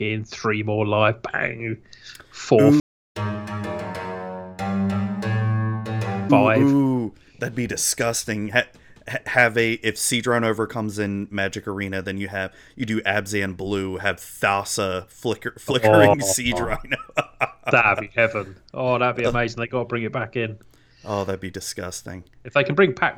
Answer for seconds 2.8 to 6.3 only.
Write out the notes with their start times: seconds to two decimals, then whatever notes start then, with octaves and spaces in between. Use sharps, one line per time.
3.16 G#2
3.47 G#2
3.64 F2
3.79 F#2
3.95 F#2
4.59 G2
4.90 G#2
5.22 A2
5.86 A2
6.01 G2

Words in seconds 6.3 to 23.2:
five. Ooh, that'd be disgusting. Ha- ha- have a if Siege Rhino over comes in Magic Arena, then you have you do Abzan Blue, have Thassa flicker flickering Oh. Rhino. That'd be heaven. Oh, that'd be amazing. They got to bring it back in. oh, that'd be disgusting. If they can bring Pack